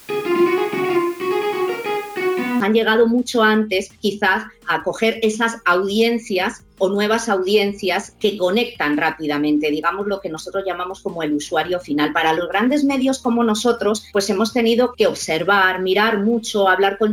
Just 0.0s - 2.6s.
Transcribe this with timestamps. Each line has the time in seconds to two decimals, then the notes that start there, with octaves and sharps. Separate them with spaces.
0.10 G#4
0.26 F4
0.36 F4
0.47 F#4
0.58 G#4
0.74 F#4
0.85 F#4
0.90 F4
1.21 F#4
1.32 G#4
1.43 G#4
1.54 F#4
1.69 A#4
1.86 G#4
2.17 F#4
2.39 B3